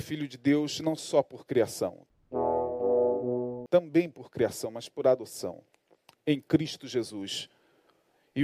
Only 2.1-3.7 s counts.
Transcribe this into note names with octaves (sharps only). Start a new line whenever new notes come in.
E2 B2
G2 B2
B2